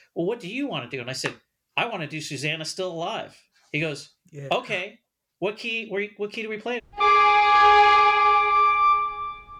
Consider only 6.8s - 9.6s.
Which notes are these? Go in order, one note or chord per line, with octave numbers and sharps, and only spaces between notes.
G#4 D6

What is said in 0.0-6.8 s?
Well, what do you want to do? And I said, I want to do Susannah's Still Alive. He goes, Yeah. okay. What key? Where, what key do we play?